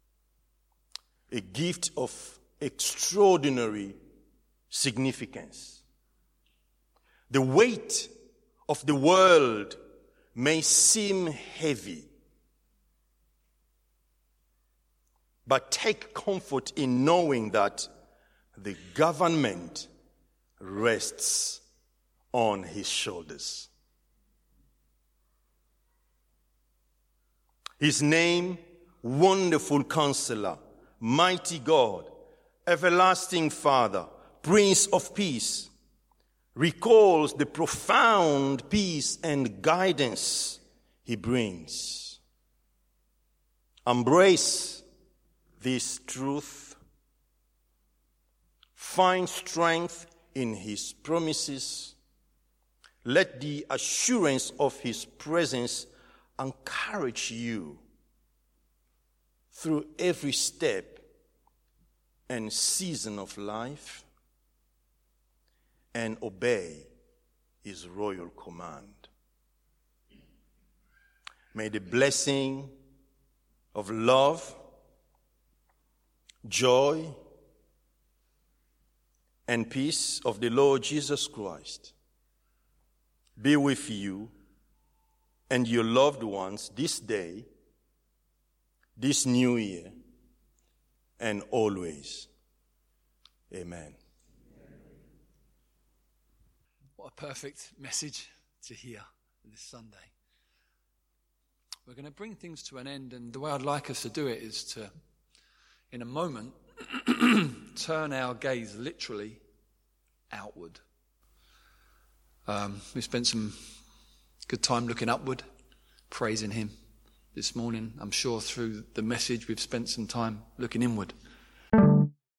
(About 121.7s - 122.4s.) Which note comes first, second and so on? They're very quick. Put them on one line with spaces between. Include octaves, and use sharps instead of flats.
A3 G3 D3